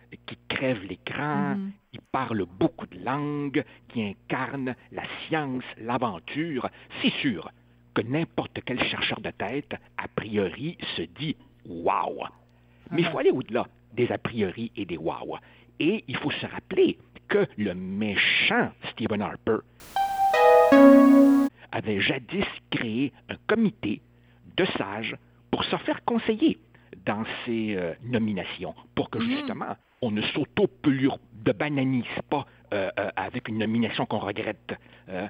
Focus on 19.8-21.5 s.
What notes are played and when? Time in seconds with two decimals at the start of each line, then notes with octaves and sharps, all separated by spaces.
19.96 G5
20.34 B4 D#5 E5 G#5
20.72 B3 C#4 C#5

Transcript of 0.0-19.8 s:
qui crève l'écran, mm-hmm. qui parle beaucoup de langues, qui incarne la science, l'aventure, c'est sûr que n'importe quel chercheur de tête, a priori, se dit Wow! Mais il faut aller au-delà des a priori et des wow. Et il faut se rappeler que le méchant Stephen Harper